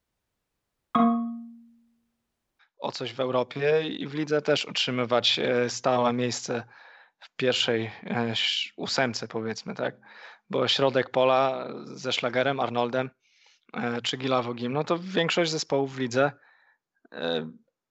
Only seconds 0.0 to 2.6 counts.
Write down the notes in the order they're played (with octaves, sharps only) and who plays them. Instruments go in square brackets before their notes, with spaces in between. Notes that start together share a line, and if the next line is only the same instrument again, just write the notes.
[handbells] A#3 C#6 D#6